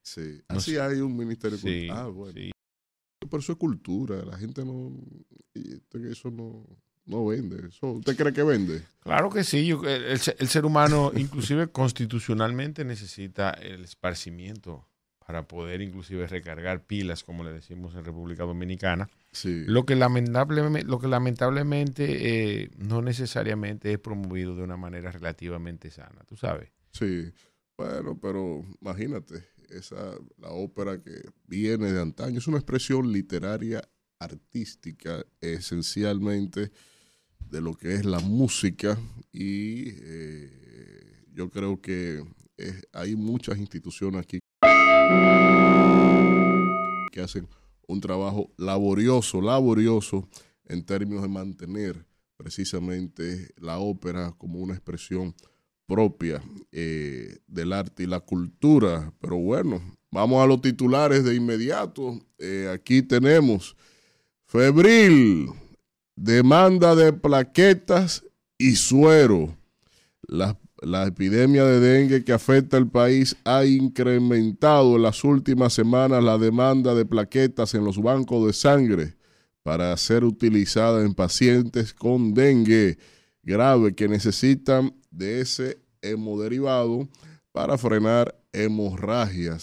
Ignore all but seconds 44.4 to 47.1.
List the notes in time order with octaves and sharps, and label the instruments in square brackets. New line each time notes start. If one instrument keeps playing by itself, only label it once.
[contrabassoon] C#2 [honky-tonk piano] E5 [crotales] D#6 C7 C#7
[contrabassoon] C2 [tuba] F#3